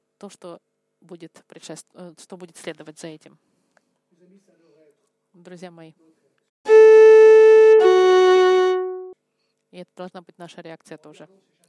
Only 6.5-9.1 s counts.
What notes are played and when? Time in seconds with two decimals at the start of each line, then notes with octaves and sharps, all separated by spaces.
6.68 A4
7.81 F#4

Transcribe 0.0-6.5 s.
то, что будет, предшеств... Э, что будет следовать за этим. Друзья мои,